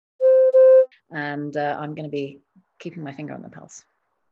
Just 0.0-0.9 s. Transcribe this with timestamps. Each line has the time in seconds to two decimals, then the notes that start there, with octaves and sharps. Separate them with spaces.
0.22 C5
0.53 C5